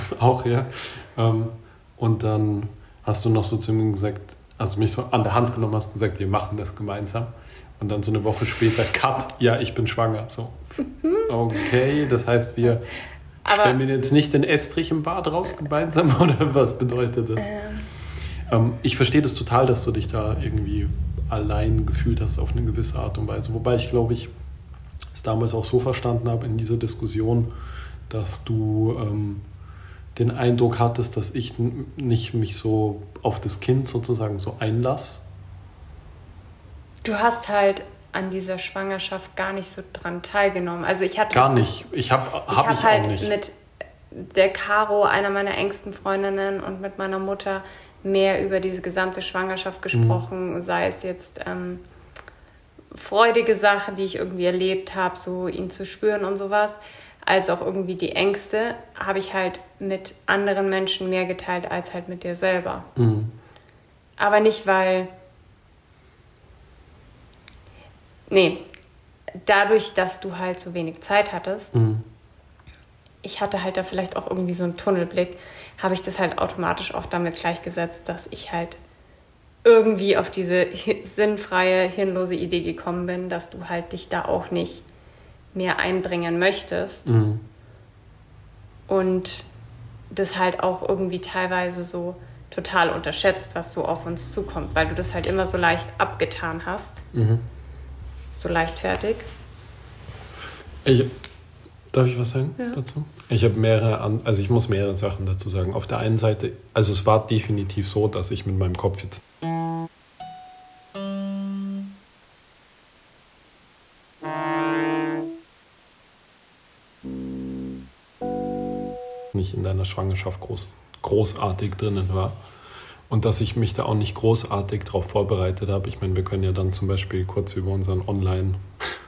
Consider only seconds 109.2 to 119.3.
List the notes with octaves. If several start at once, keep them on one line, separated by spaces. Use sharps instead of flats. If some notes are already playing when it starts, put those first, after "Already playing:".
E3
F#5
G3
D3 D#3 E4
C2
G1 B4 F#5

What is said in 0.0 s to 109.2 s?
auch, ja. Ähm, und dann hast du noch so zu mir gesagt, also mich so an der Hand genommen hast gesagt, wir machen das gemeinsam. Und dann so eine Woche später, Cut, ja, ich bin schwanger. So, okay, das heißt, wir Aber stellen jetzt nicht den Estrich im Bad raus gemeinsam oder was bedeutet das? Ähm. Ähm, ich verstehe das total, dass du dich da irgendwie allein gefühlt hast auf eine gewisse Art und Weise. Wobei ich glaube, ich es damals auch so verstanden habe in dieser Diskussion, dass du ähm, den Eindruck hattest, dass ich nicht mich so auf das Kind sozusagen so einlasse Du hast halt an dieser Schwangerschaft gar nicht so dran teilgenommen. Also ich hatte gar nicht. Ich habe hab ich, hab halt nicht. mit der Caro, einer meiner engsten Freundinnen, und mit meiner Mutter mehr über diese gesamte Schwangerschaft gesprochen, mhm. sei es jetzt ähm, freudige Sachen, die ich irgendwie erlebt habe, so ihn zu spüren und sowas, als auch irgendwie die Ängste, habe ich halt mit anderen Menschen mehr geteilt als halt mit dir selber. Mhm. Aber nicht, weil nee, dadurch, dass du halt so wenig Zeit hattest, mhm. ich hatte halt da vielleicht auch irgendwie so einen Tunnelblick, habe ich das halt automatisch auch damit gleichgesetzt, dass ich halt irgendwie auf diese sinnfreie, hirnlose Idee gekommen bin, dass du halt dich da auch nicht mehr einbringen möchtest. Mhm. Und das halt auch irgendwie teilweise so total unterschätzt, was so auf uns zukommt, weil du das halt immer so leicht abgetan hast. Mhm so leichtfertig. Ich, darf ich was sagen ja. dazu? Ich habe mehrere, also ich muss mehrere Sachen dazu sagen. Auf der einen Seite, also es war definitiv so, dass ich mit meinem Kopf jetzt